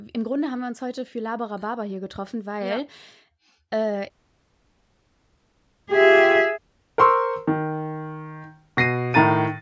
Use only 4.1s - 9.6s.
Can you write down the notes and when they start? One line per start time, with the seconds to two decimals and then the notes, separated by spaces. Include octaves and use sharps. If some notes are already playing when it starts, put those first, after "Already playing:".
5.91 F4 G4 G#4 E5
6.98 A#4 C5 C6 C#6 E6
7.47 D#3
8.77 B2 A#6 C7 D#7
9.14 A2 D#3 A#5 A6 D#7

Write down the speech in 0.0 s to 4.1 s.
im Grunde haben wir uns heute für Labarababa hier getroffen, weil äh,